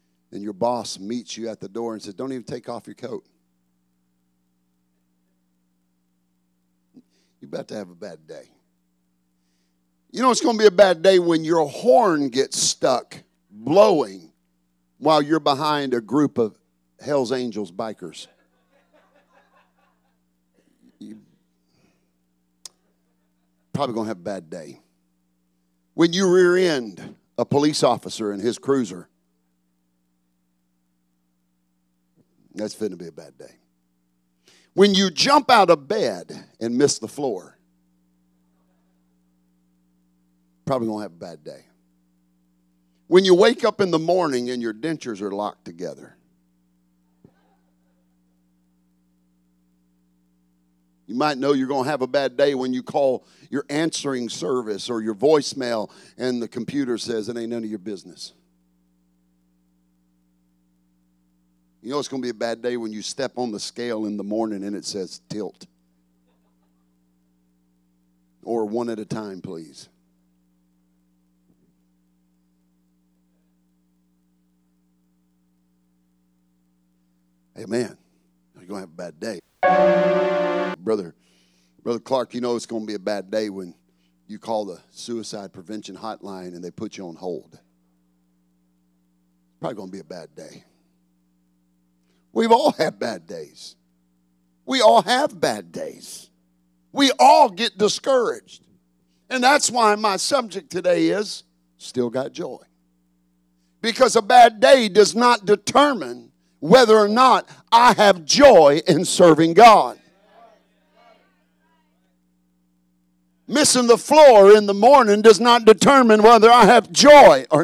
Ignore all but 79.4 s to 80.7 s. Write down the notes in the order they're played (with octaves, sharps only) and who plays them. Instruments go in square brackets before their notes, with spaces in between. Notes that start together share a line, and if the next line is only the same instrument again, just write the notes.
[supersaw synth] F3 F#3 D4 [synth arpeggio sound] C#5 F#5 [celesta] D5